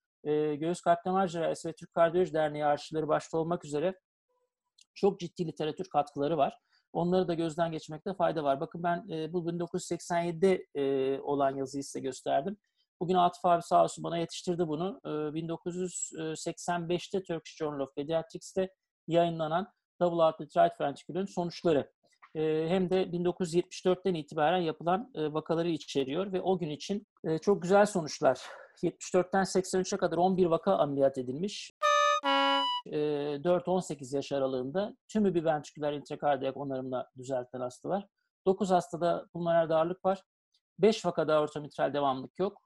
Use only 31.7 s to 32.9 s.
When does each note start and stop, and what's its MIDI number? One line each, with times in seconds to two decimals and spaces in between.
31.83 32.14 74
31.83 32.18 87
32.24 32.61 61
32.24 32.77 83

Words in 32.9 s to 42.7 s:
4-18 yaş aralığında tümü bir ventriküler intrakardiyak onarımla düzeltilen hastalar. 9 hastada pulmoner darlık var. 5 vakada aortomitral devamlık yok.